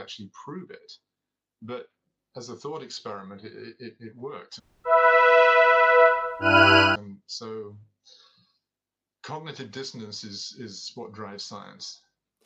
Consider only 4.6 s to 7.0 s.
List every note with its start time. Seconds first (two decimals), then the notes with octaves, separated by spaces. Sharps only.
4.84 B4 E5
6.39 G2 E4 F6 F#6 D#7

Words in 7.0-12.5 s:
And so cognitive dissonance is, is what drives science.